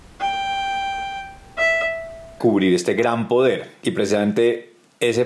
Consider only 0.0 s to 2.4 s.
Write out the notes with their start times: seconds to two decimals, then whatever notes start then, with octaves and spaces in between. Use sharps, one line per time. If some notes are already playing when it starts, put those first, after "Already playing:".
0.21 G5
1.58 E5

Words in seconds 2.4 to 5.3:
cubrir este gran poder. Y precisamente ese